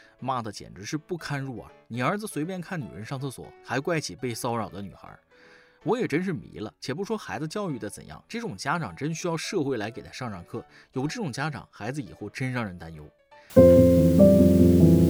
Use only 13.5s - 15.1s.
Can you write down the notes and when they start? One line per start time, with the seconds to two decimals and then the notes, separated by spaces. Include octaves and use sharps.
13.56 F2 C5
13.77 F2
13.97 E3
14.18 G3 D5
14.39 F2
14.59 F2
14.80 E3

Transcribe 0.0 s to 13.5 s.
骂的简直是不堪入耳。你儿子随便看女人上厕所，还怪起被骚扰的女孩，我也真是迷了。且不说孩子教育的怎样，这种家长真需要社会来给他上上课。有这种家长，孩子以后真让人担忧。